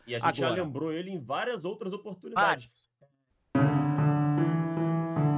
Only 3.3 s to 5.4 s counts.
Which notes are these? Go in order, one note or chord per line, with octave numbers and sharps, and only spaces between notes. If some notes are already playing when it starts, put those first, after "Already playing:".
C#3
D3
D3
E3
E3
D3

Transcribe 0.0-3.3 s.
E a gente Agora, já lembrou ele em várias outras oportunidades.